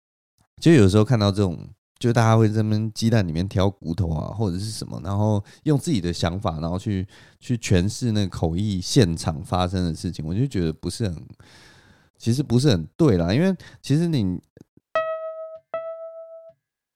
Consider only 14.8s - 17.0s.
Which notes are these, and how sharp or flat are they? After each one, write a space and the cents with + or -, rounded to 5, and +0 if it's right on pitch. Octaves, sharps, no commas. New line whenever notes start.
E5 -45
E5 -10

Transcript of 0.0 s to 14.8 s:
就有时候看到这种，就大家会在那边鸡蛋里面挑骨头啊，或者是什么，然后用自己的想法，然后去去诠释那个口译现场发生的事情，我就觉得不是很，其实不是很对啦，因为其实你。